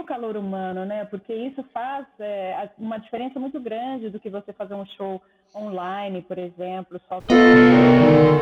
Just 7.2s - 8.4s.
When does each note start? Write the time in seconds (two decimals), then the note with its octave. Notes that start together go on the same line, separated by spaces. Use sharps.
7.30 B3 F4 A4 D#5
7.53 C2 C#5
7.71 A#2 D#3 F#4
8.00 A#2 D3 D#3